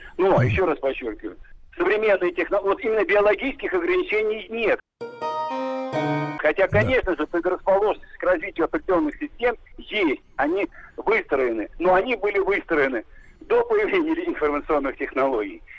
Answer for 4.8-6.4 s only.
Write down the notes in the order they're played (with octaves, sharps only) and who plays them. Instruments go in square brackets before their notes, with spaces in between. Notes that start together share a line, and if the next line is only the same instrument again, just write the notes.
[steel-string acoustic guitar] A#4
[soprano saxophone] D#5 [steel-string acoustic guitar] A#5
[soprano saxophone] C4
[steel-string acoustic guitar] D3 D#5 F#5 [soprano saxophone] D#4